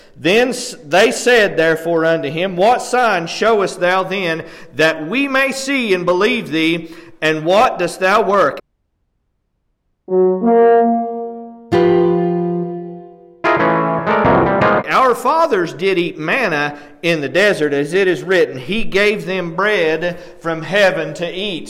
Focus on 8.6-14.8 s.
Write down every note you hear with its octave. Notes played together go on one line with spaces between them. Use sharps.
F#3
A#3
F3 F4 G4 B4
E4 F4 G#4 A#4 D#5 E5
E3 A3 C#4
G#3 A3 A4 A#4 D5
C2 F2 C3 E3 F#3 A#3
G3
F3 G#3 A#3 B3 D#4 F4